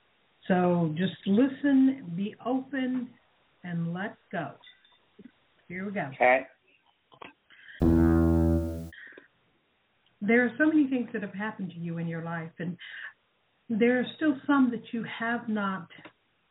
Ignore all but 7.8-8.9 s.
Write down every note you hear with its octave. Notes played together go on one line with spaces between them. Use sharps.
E2